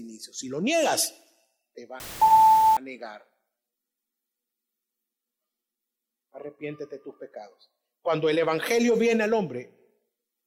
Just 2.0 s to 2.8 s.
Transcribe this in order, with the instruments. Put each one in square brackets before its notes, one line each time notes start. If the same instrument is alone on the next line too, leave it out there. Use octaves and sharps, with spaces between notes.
[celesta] A5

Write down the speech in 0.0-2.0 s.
inicio. Si lo niegas, te va